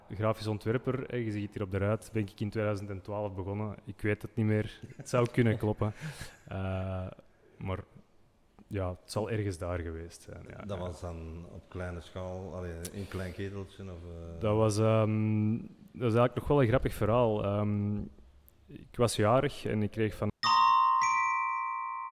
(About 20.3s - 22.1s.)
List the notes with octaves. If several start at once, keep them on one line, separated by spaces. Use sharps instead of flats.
A#5 C6 C#6 D#6 A#6
B6 D7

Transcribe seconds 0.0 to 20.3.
grafisch ontwerper, eh, je ziet het hier op de ruit, ben ik in 2012 begonnen. Ik weet het niet meer, het zou kunnen kloppen. Eh, maar ja, het zal ergens daar geweest zijn. Ja, Dat was dan op kleine schaal, allee, een klein keteltje of... eh, Dat was, ehm, dat is eigenlijk nog wel een grappig verhaal. Ehm, ik was jarig en ik kreeg van